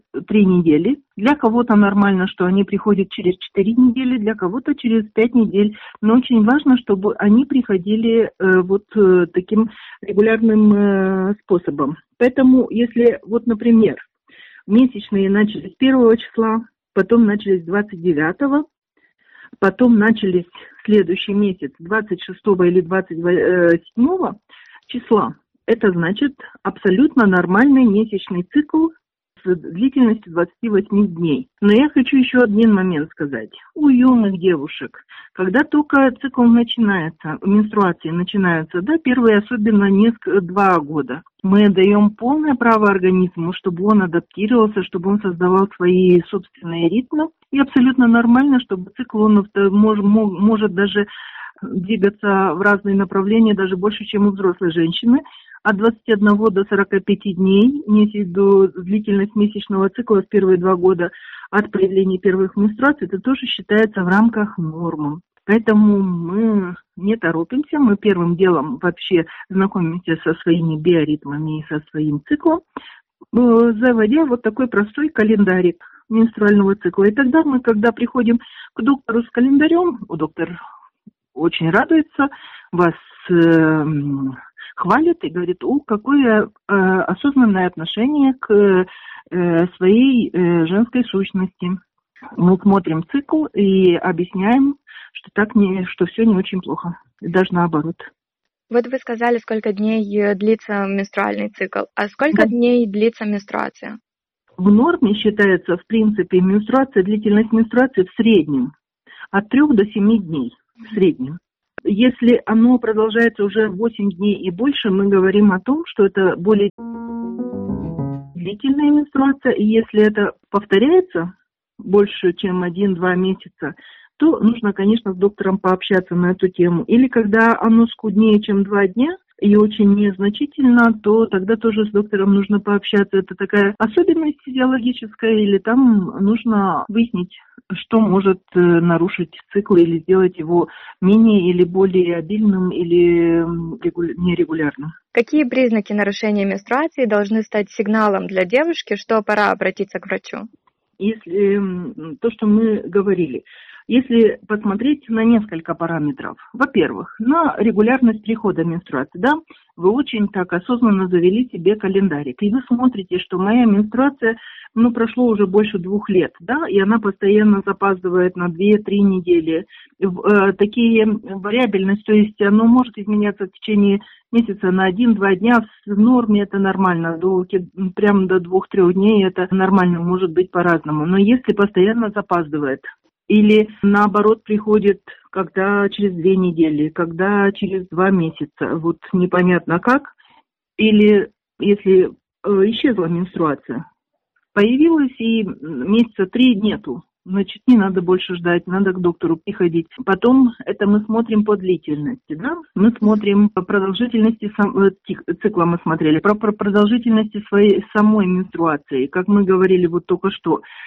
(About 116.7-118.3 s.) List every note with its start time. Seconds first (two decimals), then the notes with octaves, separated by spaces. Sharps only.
116.78 A#3
116.94 A#3
117.08 A#3
117.23 F#3
117.38 B3
117.53 G2
117.68 C#2
117.83 E3
117.98 C#3